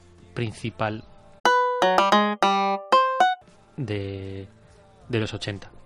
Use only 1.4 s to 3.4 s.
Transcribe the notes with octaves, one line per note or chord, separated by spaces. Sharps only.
B4
F#3
G3
G#3
G3
C5
F#5